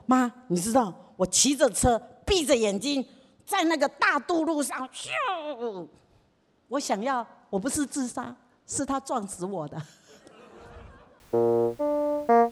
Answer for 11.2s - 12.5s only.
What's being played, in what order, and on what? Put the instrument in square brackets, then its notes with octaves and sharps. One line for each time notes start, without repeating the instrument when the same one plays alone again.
[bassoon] A#2
D4
A#3